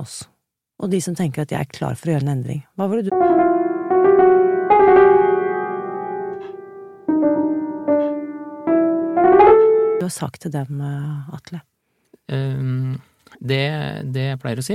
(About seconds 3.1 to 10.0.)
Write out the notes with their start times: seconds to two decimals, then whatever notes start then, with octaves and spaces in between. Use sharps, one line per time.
3.11 F#4
3.20 F4
3.29 E4
3.38 F4
3.90 F#4
4.04 G4
4.19 F#4
4.70 G#4
4.79 G4
4.88 F#4
4.96 G4
7.08 D#4
7.22 D4
7.36 D#4
7.88 D4
8.67 E4
9.17 F4
9.24 F#4
9.32 G4
9.39 G#4
9.47 A4